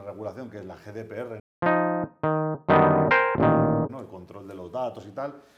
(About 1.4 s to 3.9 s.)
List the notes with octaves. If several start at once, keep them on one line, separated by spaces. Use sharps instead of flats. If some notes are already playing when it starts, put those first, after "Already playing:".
F3 D#4
D#3
F#2 D3 D#3 G3 B3 D#4
A#4 C5 G5 G#5
A1 A#2 D#3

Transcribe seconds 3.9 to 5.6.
¿no? El control de los datos y tal